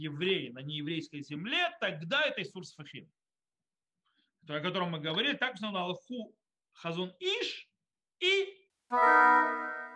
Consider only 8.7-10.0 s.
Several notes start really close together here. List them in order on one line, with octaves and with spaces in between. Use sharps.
B3 E5 A#4 D#4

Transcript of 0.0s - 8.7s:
еврей на нееврейской земле, тогда это Исур Сфахим. О котором мы говорили, так на Аллаху Хазун Иш и